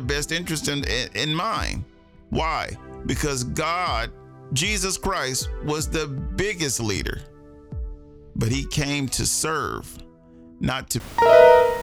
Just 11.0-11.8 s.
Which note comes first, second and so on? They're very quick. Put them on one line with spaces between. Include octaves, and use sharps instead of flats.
A#5 A#4 E5 D#5 B4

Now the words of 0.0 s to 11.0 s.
best interest in, in, in mind. Why? Because God, Jesus Christ, was the biggest leader, but he came to serve, not to